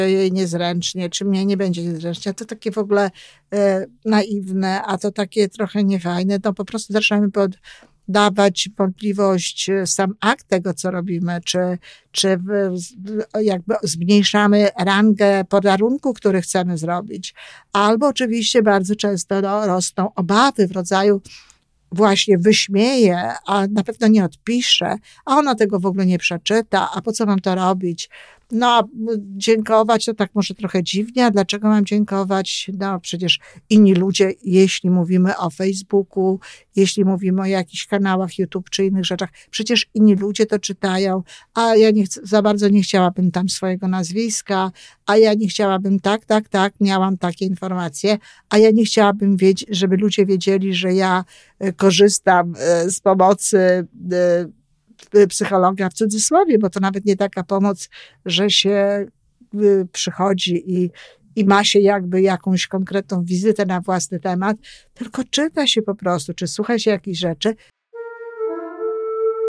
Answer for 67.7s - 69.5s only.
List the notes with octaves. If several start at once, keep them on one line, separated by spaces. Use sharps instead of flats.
A#4
A#4
A4
E4
F4
A4